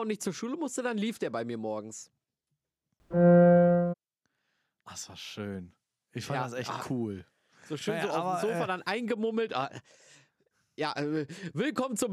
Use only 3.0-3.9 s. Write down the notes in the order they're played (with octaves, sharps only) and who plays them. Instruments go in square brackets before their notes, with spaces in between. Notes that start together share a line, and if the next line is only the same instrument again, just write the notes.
[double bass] F3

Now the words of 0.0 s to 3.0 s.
und nicht zur Schule musste, dann lief der bei mir morgens.